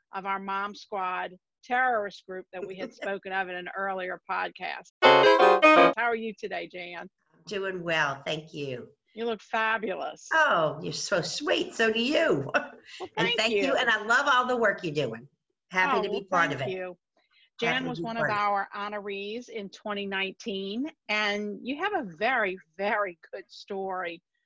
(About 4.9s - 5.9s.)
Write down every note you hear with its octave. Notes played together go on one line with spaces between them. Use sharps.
C#3 F#4 A4 C5 D#5
E4 G#4 C5
G3 F4 F#4 G#4 C5
D#4 D#5
E3 F3 A#3 C#4 D#5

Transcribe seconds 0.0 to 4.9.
of our Mom Squad terrorist group that we had spoken of in an earlier podcast.